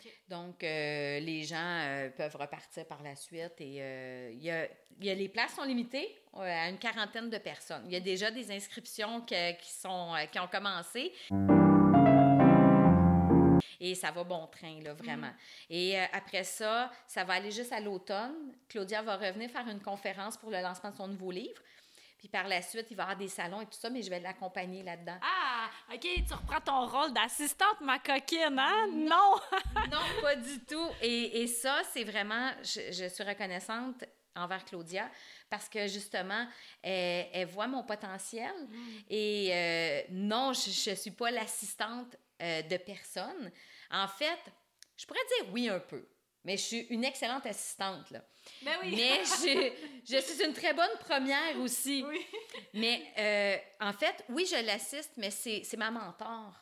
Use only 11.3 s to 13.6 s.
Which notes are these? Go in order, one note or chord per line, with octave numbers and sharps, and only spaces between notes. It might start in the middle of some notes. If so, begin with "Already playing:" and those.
Already playing: G2
E3 G3 A#3 D4
C#3 F5
E5
F5
E3 G3 C4 D#4
F2
C#3 F3 A#3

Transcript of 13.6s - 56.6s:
et ça va bon train, là, vraiment. Mhm. Et après ça, ça va aller juste à l'automne. Claudia va revenir faire une conférence pour le lancement de son nouveau livre. Puis par la suite, il va y avoir des salons et tout ça, mais je vais l'accompagner là-dedans. Ah, OK, tu reprends ton rôle d'assistante, ma coquine, hein? Non! non, pas du tout. Et, et ça, c'est vraiment, je, suis reconnaissante envers Claudia parce que justement, elle, voit mon potentiel. Mm. Et euh, non, je ne suis pas l'assistante euh, de personne. En fait, je pourrais dire oui un peu. Mais je suis une excellente assistante, là. Ben oui. Mais je, je, suis une très bonne première aussi. Oui. Mais euh, en fait, oui, je l'assiste, mais c'est ma mentor.